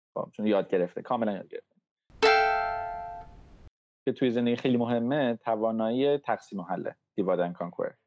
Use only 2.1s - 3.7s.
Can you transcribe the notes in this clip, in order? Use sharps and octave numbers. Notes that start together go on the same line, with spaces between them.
A4 E5 F5 G5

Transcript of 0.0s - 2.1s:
خب، چون یاد گرفته کاملا یاد گرفته.